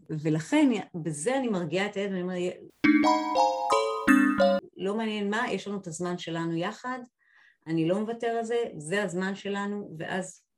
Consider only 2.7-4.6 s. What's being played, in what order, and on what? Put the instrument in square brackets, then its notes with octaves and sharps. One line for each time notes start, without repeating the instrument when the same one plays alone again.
[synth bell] A3 D4 D#4
D#4 D#5 F#5 A#5 B5
C5 F5 G#5 A#5
A4 C#5 B5 C6 D#6
G#3 C4 D4 D#6 A6 E7
G3 C#5 F5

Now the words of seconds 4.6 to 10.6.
לא מעניין מה, יש לנו את הזמן שלנו יחד, אני לא מוותר על זה, זה הזמן שלנו, ואז